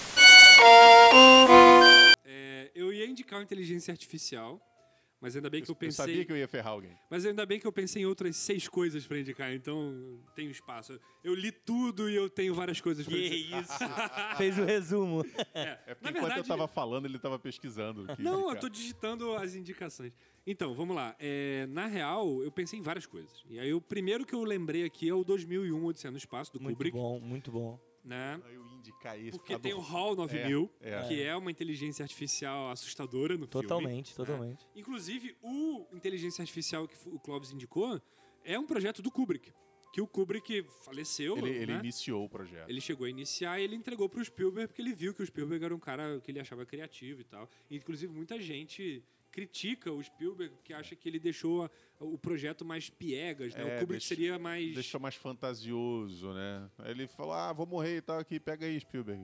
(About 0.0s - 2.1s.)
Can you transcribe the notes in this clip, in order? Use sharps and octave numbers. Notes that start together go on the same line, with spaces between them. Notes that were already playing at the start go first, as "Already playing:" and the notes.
F#6 C#7
A#4 F5
C4 F7
B3 F4
G6 D7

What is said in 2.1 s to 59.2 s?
É, eu ia indicar uma inteligência artificial, mas ainda bem que eu eu pensei. sabia que eu ia ferrar alguém. Mas ainda bem que eu pensei em outras seis coisas pra indicar, então tenho espaço. Eu li tudo e eu tenho várias coisas pra Que dizer. isso? Fez o resumo. É porque Na enquanto verdade- eu tava falando, ele tava pesquisando. o que Não, indicar. eu tô digitando as indicações. Então, vamos lá. É, na real, eu pensei em várias coisas. E aí, o primeiro que eu lembrei aqui é o 2001, Odisseia no Espaço, do Muito Kubrick. bom, muito bom. Né? Eu ia indicar esse. Porque por tem o HAL 9000, É, é. que é uma inteligência artificial assustadora no filme. Totalmente, né? totalmente. Inclusive, o inteligência artificial que o Clóvis indicou é um projeto do Kubrick. Que o Kubrick faleceu, Ele, ele né? iniciou o projeto. Ele chegou a iniciar e ele entregou pro Spielberg porque ele viu que o Spielberg era um cara que ele achava criativo e tal. E, inclusive, muita gente critica o Spielberg que acha que ele deixou o projeto mais piegas, né? É, o Kubrick deixa- seria mais... Deixou mais fantasioso, né? Ele falou: ah, vou morrer e tal aqui, pega aí, Spielberg.